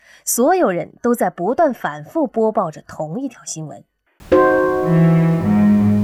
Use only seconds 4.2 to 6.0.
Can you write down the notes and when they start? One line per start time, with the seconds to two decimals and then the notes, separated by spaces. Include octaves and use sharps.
4.32 D#4 F#4 C5
4.85 E3
5.43 G#2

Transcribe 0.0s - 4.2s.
所有人都在不断反复播报着同一条新闻：